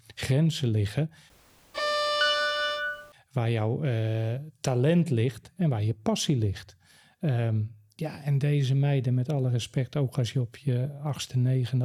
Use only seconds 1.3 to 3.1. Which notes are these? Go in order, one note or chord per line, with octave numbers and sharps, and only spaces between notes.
D5
F#6